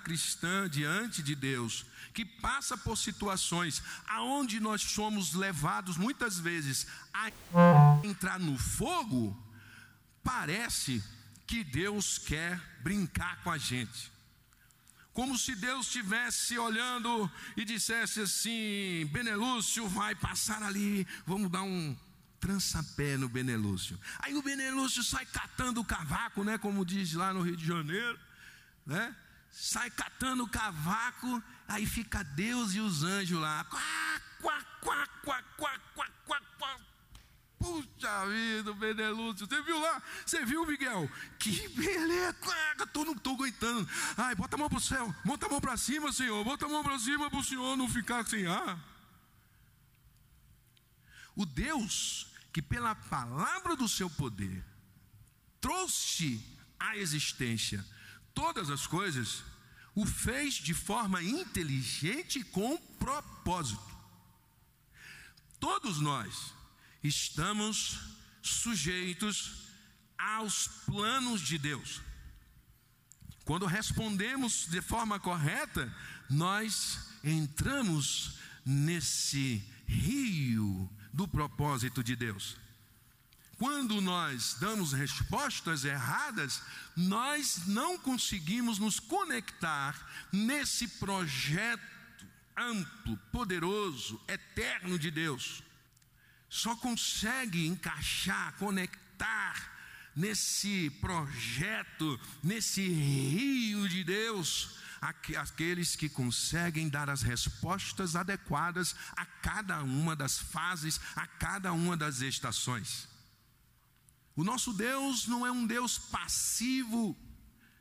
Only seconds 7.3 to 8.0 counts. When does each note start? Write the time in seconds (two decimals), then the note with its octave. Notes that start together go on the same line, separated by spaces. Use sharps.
7.53 F3
7.73 D3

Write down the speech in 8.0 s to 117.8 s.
entrar no fogo, parece que Deus quer brincar com a gente. Como se Deus estivesse olhando e dissesse assim: Benelúcio vai passar ali, vamos dar um trançapé no Benelúcio. Aí o Benelúcio sai catando o cavaco, né? Como diz lá no Rio de Janeiro, né? Sai catando o cavaco, aí fica Deus e os anjos lá. Quá, quá, Puxa vida, Benelúcio, você viu lá? Você viu, Miguel? Que beleza, tô, não estou aguentando. Ai, bota a mão para o céu, bota a mão para cima, Senhor, bota a mão para cima para o Senhor não ficar sem ar. O Deus que, pela palavra do seu poder, trouxe à existência todas as coisas, o fez de forma inteligente com propósito. Todos nós, estamos sujeitos aos planos de Deus. Quando respondemos de forma correta, nós entramos nesse rio do propósito de Deus. Quando nós damos respostas erradas, nós não conseguimos nos conectar nesse projeto amplo, poderoso, eterno de Deus só consegue encaixar, conectar nesse projeto, nesse rio de Deus, aqueles que conseguem dar as respostas adequadas a cada uma das fases, a cada uma das estações. O nosso Deus não é um Deus passivo,